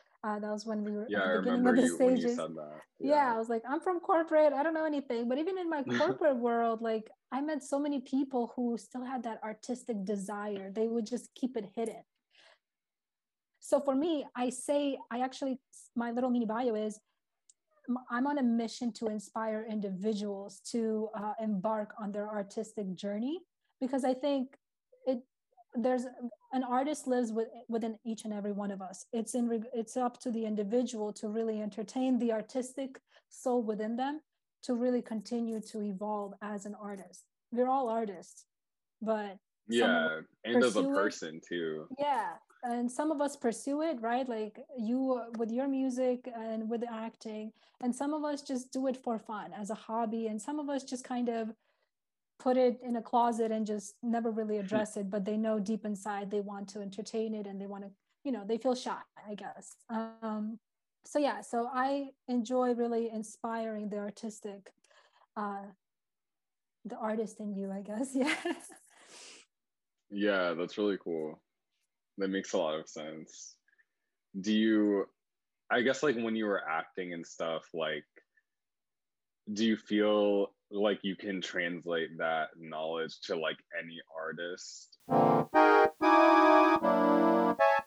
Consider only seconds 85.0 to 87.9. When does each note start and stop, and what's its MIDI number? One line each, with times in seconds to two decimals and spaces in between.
85.10 85.40 46
85.10 85.40 50
85.10 85.40 52
85.10 85.40 58
85.10 85.40 60
85.55 85.85 63
85.55 85.85 66
85.55 85.85 68
85.55 85.85 70
85.55 85.85 75
85.55 85.85 79
86.02 86.75 63
86.02 86.75 64
86.02 86.75 66
86.02 86.75 80
86.02 86.75 86
86.02 86.75 87
86.82 87.51 54
86.82 87.51 58
86.82 87.51 62
86.82 87.51 64
87.60 87.78 73
87.60 87.78 76
87.60 87.78 80
87.60 87.78 81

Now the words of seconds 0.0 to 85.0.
uh, that was when we were yeah, at the beginning of the you, stages. Yeah. yeah, I was like, I'm from corporate. I don't know anything. But even in my corporate world, like I met so many people who still had that artistic desire. They would just keep it hidden. So for me, I say, I actually, my little mini bio is I'm on a mission to inspire individuals to uh, embark on their artistic journey because I think it there's an artist lives with, within each and every one of us. It's in it's up to the individual to really entertain the artistic soul within them to really continue to evolve as an artist. We're all artists, but yeah, and as a person too. Yeah, and some of us pursue it, right? Like you with your music and with acting, and some of us just do it for fun as a hobby, and some of us just kind of put it in a closet and just never really hmm. address it but they know deep inside they want to entertain it and they want to you know they feel shy i guess um, so yeah so i enjoy really inspiring the artistic uh, the artist in you i guess yeah yeah that's really cool that makes a lot of sense. Do you i guess like when you were acting and stuff like do you feel like you can translate that knowledge to like any artist